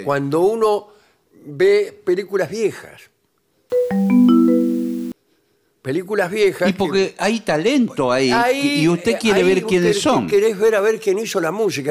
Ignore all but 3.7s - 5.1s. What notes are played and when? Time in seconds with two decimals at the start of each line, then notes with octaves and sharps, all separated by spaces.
3.72 B4
3.91 G3
4.10 B3
4.29 E4
4.48 B4